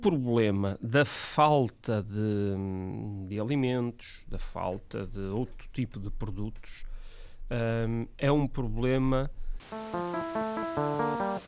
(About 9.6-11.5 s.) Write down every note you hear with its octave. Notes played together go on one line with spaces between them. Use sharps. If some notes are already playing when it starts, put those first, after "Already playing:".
A3
F3
E4
A3
E4
D3
A#3
G3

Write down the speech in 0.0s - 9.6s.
problema da falta de, de, alimentos, da falta de outro tipo de produtos, um, é um problema